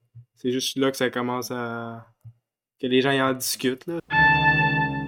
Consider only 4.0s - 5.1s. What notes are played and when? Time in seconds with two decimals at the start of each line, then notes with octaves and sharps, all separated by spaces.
4.11 C#2 D#3 A5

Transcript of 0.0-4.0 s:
C'est juste là que ça commence à. que les gens y en discutent, là.